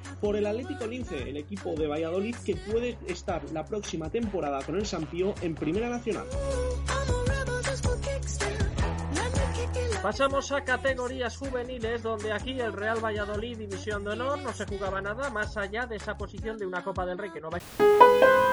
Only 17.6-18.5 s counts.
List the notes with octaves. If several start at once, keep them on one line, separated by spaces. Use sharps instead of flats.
G#4
B4
C5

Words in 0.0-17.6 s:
por el Atlético Lince, el equipo de Valladolid que puede estar la próxima temporada con el Sampío en Primera Nacional. Pasamos a categorías juveniles, donde aquí el Real Valladolid División de Honor no se jugaba nada más allá de esa posición de una Copa del Rey que no va a